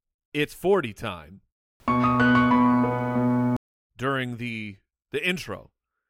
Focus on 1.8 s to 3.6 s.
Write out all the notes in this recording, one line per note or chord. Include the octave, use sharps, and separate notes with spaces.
B2 C#6
D#6
B3 F#6
C#6
B2 B5
B3
B2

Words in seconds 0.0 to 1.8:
it's forty time